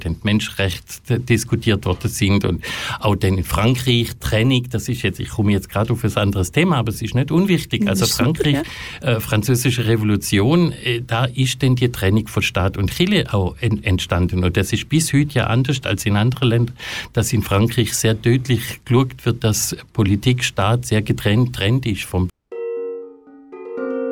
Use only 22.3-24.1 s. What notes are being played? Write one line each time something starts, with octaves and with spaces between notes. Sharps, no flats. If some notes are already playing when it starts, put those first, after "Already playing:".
F#4 A#4
C#4
A4
C#4
F#4 A4
A#4
C4 C#4 C5
A#4